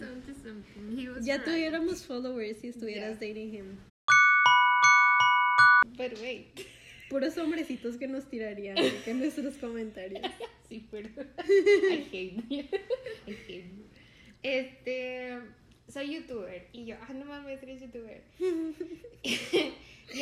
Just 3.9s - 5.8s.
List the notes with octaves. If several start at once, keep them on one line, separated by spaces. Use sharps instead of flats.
D6 F#6 C#7
B5
D6 F#6 C#7
B5
D6 F#6